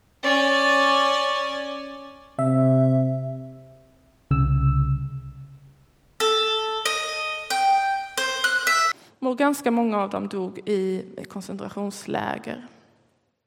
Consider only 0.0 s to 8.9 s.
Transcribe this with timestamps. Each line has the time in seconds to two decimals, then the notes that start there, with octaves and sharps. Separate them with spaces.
0.23 C#4 D5
2.39 C3 E5
4.31 C2 C#3 E6
6.20 A4
6.85 D#5
7.50 G5
8.17 C5
8.44 F#6
8.67 E5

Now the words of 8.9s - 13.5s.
Och ganska många av dem dog i koncentrationsläger.